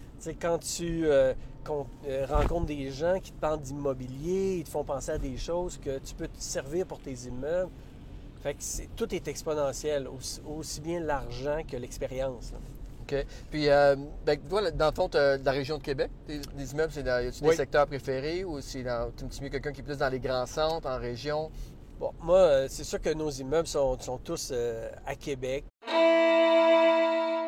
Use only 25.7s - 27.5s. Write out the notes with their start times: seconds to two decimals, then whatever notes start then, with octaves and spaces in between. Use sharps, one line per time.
25.83 A#3 E4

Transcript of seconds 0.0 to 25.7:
sais, quand tu euh, euh, rencontres des gens qui te parlent d'immobilier, ils te font penser à des choses que tu peux te servir pour tes immeubles, fait que tout est exponentiel, aussi, bien l'argent que l'expérience. OK. Puis, euh, ben, toi, dans le fond, de la région de Québec, des, immeubles, c'est dans, y a-tu des secteurs préférés ou c'est dans, tu mieux quelqu'un qui est plus dans les grands centres, en région? Bon, moi, euh, c'est sûr que nos immeubles sont, tous euh, à Québec.